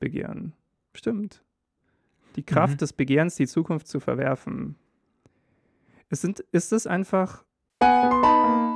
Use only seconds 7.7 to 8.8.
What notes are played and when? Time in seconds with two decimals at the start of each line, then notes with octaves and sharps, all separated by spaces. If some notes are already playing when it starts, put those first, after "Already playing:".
7.81 B3 F#5 G#5
8.03 B3
8.11 C6
8.23 D#4 A5 B5
8.44 A#3